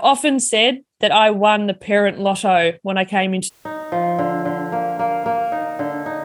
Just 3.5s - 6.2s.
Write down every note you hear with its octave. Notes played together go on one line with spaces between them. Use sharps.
D#4
F3
D3
D3
A#3
A#3
A#3
D#4
D3
D#4